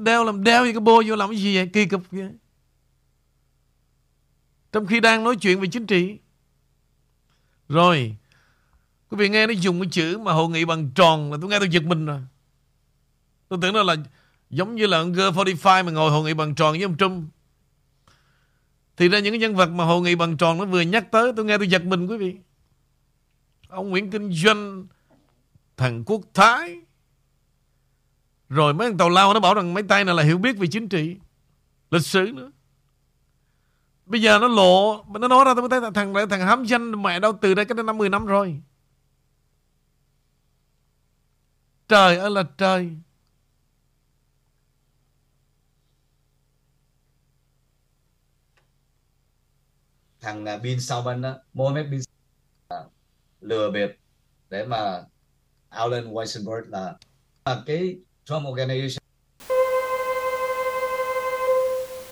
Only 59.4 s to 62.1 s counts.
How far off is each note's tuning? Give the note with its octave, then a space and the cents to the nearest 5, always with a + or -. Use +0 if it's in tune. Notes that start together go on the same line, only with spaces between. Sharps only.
C5 -20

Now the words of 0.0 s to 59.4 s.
đeo làm đeo như cái bô vô làm cái gì vậy? Kỳ cục vậy? Trong khi đang nói chuyện về chính trị. Rồi, Quý vị nghe nó dùng cái chữ mà hội nghị bằng tròn Là tôi nghe tôi giật mình rồi. Tôi tưởng đó là Giống như là ông G45 mà ngồi hội nghị bằng tròn với ông Trump. Thì ra những cái nhân vật mà hội nghị bằng tròn Nó vừa nhắc tới, tôi nghe tôi giật mình quý vị. Ông Nguyễn Kinh Doanh, Thằng Quốc Thái. Rồi mấy thằng tàu lao nó bảo rằng mấy tay này là hiểu biết về chính trị, Lịch sử nữa. Bây giờ nó lộ, Nó nói ra, tôi mới thấy thằng thằng hám danh mẹ đâu từ đây cách đây năm 10 năm rồi. Trời ơi là trời. Thằng à, Bin Salman đó Mohammed Bin Salman, lừa bịp để mà Alan Weissenberg là, là cái Trump Organization